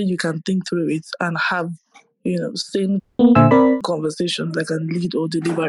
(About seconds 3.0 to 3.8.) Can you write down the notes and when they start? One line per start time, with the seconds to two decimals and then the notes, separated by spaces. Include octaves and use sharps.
3.19 A#3 B3
3.35 A#2 D3 C5 E5 G#5 E6
3.51 C4 A#4 D5 B5